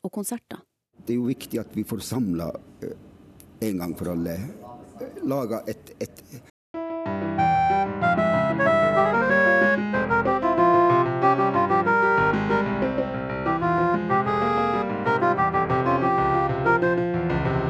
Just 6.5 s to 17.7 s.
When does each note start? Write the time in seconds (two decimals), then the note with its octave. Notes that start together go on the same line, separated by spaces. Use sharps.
6.74 E4
6.90 E4
7.06 G2
7.22 E3
7.38 E2 G5
7.54 E2
7.70 G3
7.86 G#2
8.02 F2 F5
8.17 G#3 E5
8.34 C#3
8.50 E3
8.59 C#5
8.66 G2 E5
8.82 G1
8.96 G2 G4
9.04 G#4
9.12 A#3 A#4
9.21 C5
9.29 G3 C#5
9.46 F4
9.61 G#3
9.78 G#3
9.93 F1 C5
10.09 F1 A#4
10.25 C4 G4
10.42 E4 F4
10.57 F3 F4
10.74 F3
10.90 C3
11.06 C3
11.22 C#4 G4
11.38 G3 G4
11.54 G2 F4
11.70 F3 G4
11.86 G3 A#4
12.02 G4
12.17 G#1
12.33 G#3
12.49 G3 A#4
12.66 C2
12.82 C4
12.98 C4
13.14 C2
13.29 C2
13.45 E3 G4
13.61 E2 F4
13.78 F3
13.94 G#3
14.09 C3 G4
14.26 F1 G#4
14.42 A#3
14.57 A#3
14.73 G3
14.90 G#2
15.05 C3 A#4
15.21 G3 F4
15.37 E2 G4
15.53 F1 G4
15.70 C3 G4
15.85 C#4 F4
16.02 F3 G4
16.18 C#2
16.34 F4
16.49 C3
16.65 F3 A#4
16.82 F3 C5
16.97 F3
17.14 E2
17.30 C#2
17.45 C3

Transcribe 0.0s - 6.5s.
og konserter. Det er jo viktig at vi får samla eh, en gang for alle eh, laga et, et